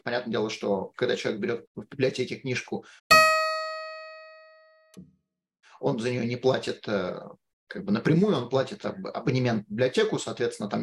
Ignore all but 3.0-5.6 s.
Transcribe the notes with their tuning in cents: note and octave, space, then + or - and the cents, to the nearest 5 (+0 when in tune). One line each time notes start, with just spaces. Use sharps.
D#5 +30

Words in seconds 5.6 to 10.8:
он за нее не платит как бы напрямую, он платит абонемент в библиотеку, соответственно, там